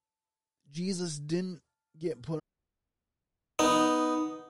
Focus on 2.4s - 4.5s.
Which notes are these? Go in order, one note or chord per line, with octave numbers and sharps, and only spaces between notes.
B3 D#4